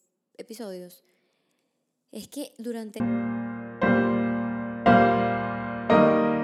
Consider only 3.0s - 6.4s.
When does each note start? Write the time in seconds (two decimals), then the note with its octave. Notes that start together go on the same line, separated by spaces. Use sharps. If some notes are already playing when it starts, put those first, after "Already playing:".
Already playing: A#2 G3 A#3 C5
3.81 A#2 G3 A#3 C5
4.86 A#2 G3 A#3 C5 F5
5.89 D#3 G3 A#3 A#4 D#5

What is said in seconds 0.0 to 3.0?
episodios, es que durante